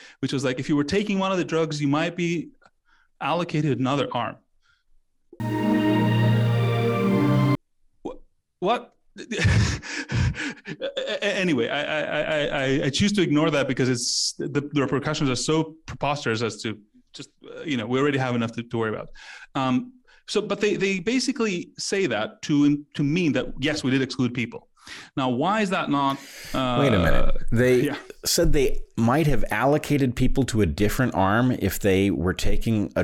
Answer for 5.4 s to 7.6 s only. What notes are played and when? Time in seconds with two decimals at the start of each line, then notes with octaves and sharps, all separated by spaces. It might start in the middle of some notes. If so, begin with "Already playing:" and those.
Already playing: A#2 G#3 D#4 A#5
5.82 A#2 F3 G#3
6.35 A#2 G3 A#3 D6
6.89 C3 G3 D4 C6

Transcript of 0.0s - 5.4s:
which was like, if you were taking one of the drugs, you might be allocated another arm.